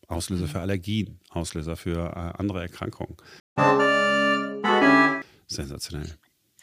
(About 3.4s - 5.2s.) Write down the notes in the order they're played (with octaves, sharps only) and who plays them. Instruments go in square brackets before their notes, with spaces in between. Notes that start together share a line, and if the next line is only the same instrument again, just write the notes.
[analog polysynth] C#3 G#3 [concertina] C4 D4 A5
[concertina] D5 F6
[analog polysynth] G#3 F#4 [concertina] B3 A4 B5
[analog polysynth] D3 C#4 [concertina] E4 G4 G#5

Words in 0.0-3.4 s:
Auslöser für Allergien, Auslöser für äh, andere Erkrankungen.